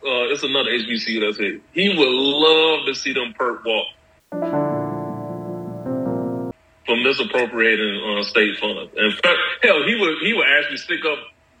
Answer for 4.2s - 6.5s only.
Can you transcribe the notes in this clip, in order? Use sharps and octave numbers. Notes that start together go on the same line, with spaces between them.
F3 D4
E4
D3 F3 D4
A#2
F3
A#2
F3
F3
A#2
C3 F3 C4
A#2 F3 A#3
A#2